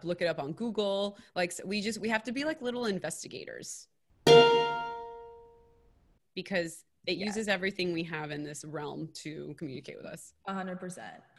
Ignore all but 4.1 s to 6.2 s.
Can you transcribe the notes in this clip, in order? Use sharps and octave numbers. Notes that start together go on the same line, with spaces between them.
A#4 F5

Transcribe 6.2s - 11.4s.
because it yes. uses everything we have in this realm to communicate with us. 100%.